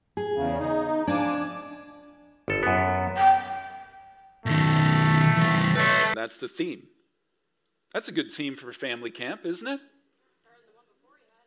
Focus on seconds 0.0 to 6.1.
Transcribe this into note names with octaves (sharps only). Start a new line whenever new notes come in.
G#4
E2 C#3
D#4
F3 D4 G#5 D6
G1 A4
F#2 B3
G5
B2 D#3 A3
E3 G3
A3 B4 C#5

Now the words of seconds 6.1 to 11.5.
That's the theme. That's a good theme for family camp, isn't it?